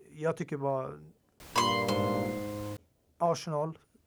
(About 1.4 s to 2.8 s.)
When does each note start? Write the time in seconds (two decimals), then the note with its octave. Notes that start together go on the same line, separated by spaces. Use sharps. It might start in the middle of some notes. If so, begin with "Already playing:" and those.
1.56 G2 A#2 B5 C6
1.88 G#2 C6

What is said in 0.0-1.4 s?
Jag tycker bara